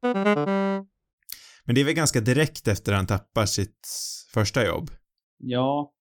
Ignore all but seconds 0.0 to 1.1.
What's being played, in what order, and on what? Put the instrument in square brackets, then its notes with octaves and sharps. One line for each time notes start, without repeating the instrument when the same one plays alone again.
[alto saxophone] B3
G3
G#3
D3
G3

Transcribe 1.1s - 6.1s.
Men det är väl ganska direkt efter han tappar sitt första jobb. Ja,